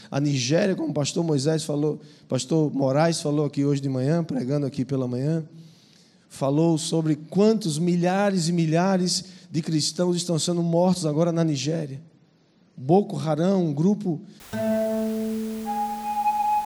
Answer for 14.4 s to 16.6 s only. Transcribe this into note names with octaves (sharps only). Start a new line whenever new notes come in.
A3
G#5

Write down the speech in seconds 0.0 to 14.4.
A Nigéria, como o pastor Moisés falou, pastor Moraes falou aqui hoje de manhã, pregando aqui pela manhã, falou sobre quantos milhares e milhares de cristãos estão sendo mortos agora na Nigéria. Boko Haram, um grupo